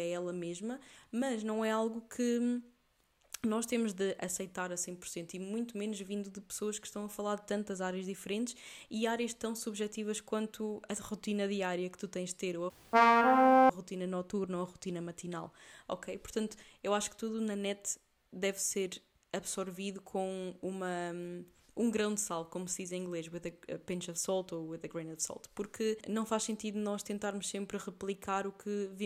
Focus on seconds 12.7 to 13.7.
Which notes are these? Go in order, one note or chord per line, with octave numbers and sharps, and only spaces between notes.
A#3
C4